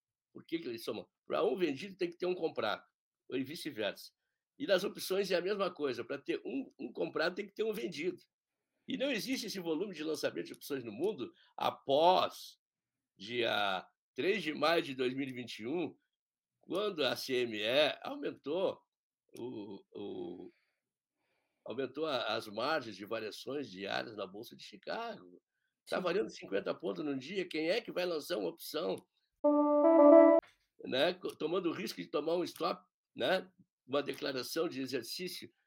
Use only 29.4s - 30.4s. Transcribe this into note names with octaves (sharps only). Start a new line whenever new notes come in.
D4
E4
D4
E4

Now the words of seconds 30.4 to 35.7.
né, tomando o risco de tomar um stop, né, uma declaração de exercício